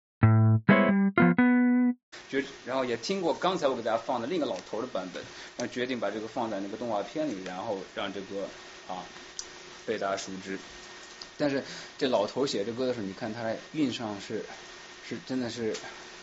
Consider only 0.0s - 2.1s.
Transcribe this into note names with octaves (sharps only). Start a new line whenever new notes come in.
A2
G3 G#3 B3 E4 C5 C#5
G3
F3 B3 F4
B3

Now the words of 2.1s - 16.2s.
决然后也听过刚才我给大家放的另一个老头的版本，然后决定把这个放在那个动画片里，然后让这歌啊被大家熟知。但是这老头写这歌的时候，你看他在韵上是是真的是